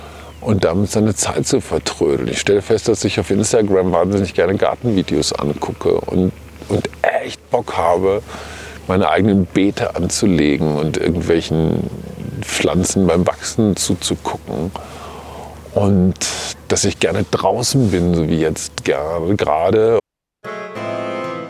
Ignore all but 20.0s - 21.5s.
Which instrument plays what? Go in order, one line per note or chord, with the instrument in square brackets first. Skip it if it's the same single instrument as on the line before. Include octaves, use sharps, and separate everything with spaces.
[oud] F#3 [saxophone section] G#3 A3
[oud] A2 G#3 E4 [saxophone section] F3 B3 C4
[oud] E3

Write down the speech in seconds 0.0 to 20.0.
und damit seine Zeit zu vertrödeln. Ich stelle fest, dass ich auf Instagram wahnsinnig gerne Gartenvideos angucke und, und echt Bock habe, meine eigenen Beete anzulegen und irgendwelchen Pflanzen beim Wachsen zuzugucken. Und dass ich gerne draußen bin, so wie jetzt gerade.